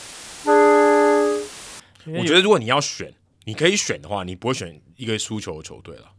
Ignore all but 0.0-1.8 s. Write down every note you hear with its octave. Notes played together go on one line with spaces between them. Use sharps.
D4 G#4